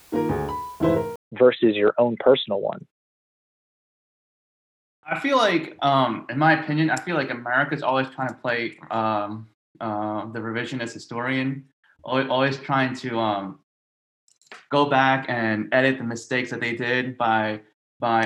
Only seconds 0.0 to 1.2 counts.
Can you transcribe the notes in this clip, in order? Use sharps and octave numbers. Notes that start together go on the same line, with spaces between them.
D#3 A#3 F4 A#4
D2 G#4
B5
F1 G#2 E3 E4 B4 C5
A#4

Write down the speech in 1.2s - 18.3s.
versus your own personal one. I feel like, um, in my opinion, I feel like America's always trying to play um, uh, the revisionist historian, always, always trying to um, go back and edit the mistakes that they did by by